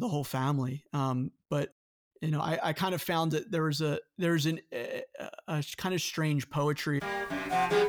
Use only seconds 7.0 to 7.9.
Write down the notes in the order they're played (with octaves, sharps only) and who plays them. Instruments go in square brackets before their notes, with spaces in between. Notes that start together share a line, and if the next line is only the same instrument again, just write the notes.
[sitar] G3 A#3
F#2 C3
[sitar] C3 F3 [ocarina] F#5
[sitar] F3 G3 B3 [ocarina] G#4